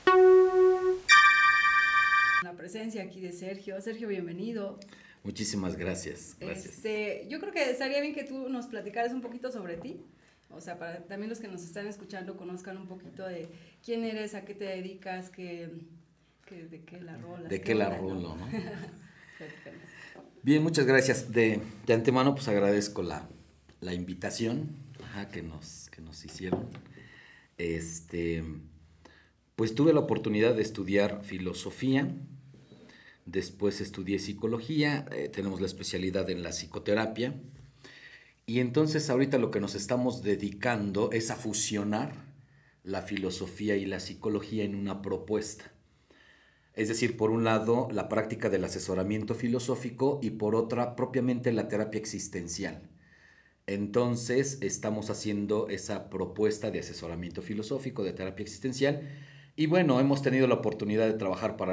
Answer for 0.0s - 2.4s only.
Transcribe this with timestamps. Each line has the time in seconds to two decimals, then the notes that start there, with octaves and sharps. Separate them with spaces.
0.07 F#4
1.09 D6 G6 A6 A#6 D7